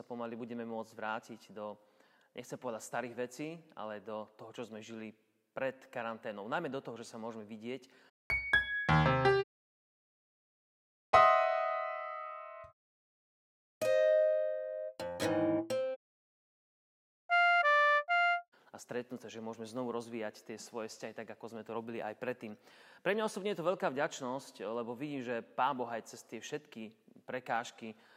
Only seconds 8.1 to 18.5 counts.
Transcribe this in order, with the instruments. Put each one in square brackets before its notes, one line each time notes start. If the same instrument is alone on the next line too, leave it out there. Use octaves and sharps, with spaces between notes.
[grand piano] C#7
G#6
D#2
C3
G4
D#5 E5 F#5 C6 D#6
[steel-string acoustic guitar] C5 D#5
F2
D#2 G#2 C3 D#3 E3
C4
[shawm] F5
D5
F5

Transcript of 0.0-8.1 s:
pomaly budeme môcť vrátiť do, nechcem povedať starých vecí, ale do toho, čo sme žili pred karanténou. Najmä do toho, že sa môžeme vidieť